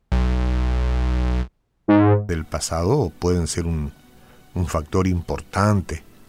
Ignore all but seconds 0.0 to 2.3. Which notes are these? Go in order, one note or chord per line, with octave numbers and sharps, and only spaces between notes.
B1
G#2